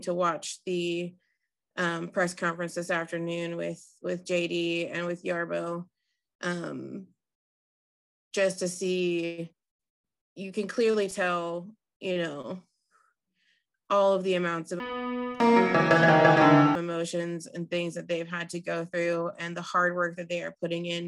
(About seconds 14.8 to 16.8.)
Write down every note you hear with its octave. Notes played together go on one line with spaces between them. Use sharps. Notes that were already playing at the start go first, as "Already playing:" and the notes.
Already playing: B3
A#3
F#3
E3
E3
E3
D#3
E3
D#3
D3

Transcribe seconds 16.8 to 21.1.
emotions and things that they've had to go through and the hard work that they are putting in